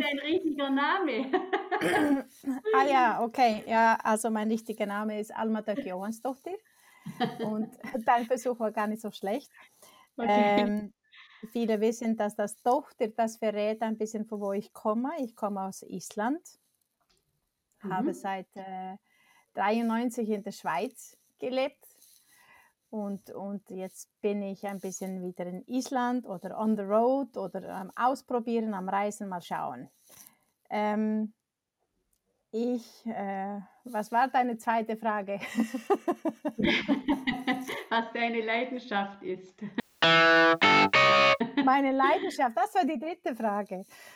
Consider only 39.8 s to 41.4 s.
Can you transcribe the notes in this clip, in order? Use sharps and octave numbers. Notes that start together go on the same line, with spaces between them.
E3
G2 A4
C#5 D#5